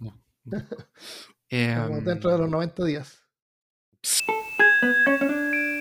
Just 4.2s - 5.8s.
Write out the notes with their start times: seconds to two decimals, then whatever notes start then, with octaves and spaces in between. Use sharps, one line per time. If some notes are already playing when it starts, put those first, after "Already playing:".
Already playing: E7
4.29 A4
4.59 G#4 G#6
4.83 B3
5.06 C#4 G#6
5.21 C#4
5.29 D4
5.53 D7